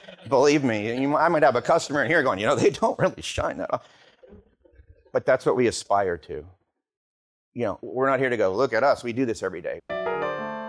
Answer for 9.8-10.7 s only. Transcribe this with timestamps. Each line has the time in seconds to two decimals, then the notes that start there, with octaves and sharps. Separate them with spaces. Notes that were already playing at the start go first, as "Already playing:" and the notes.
9.89 F#3 D5 E5
10.06 G#4 A#4
10.14 D3
10.22 C5 D5
10.38 A3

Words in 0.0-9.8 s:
believe me, you, I might have a customer in here going, you know, they don't really shine that. All. But that's what we aspire to. You know, we're not here to go, look at us, we do this every day.